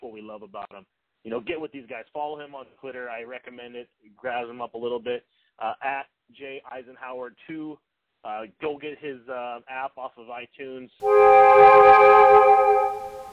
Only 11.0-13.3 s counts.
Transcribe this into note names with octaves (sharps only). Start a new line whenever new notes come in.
G#4 C5 G5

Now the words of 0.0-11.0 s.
what we love about them. You know, get with these guys. Follow him on Twitter. I recommend it. Grab him up a little bit uh, at J Isenhower two. Uh, go get his uh, app off of iTunes.